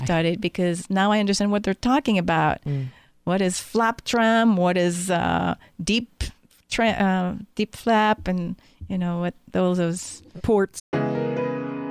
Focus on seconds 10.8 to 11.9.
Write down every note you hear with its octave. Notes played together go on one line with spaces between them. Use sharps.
C#3 E3 G#3 B3 G#4
A#4
B4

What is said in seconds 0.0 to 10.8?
started because now I understand what they're talking about. What is flap TRAM? What is uh, deep, tra- uh, DIEP flap, and you know what those those Ports.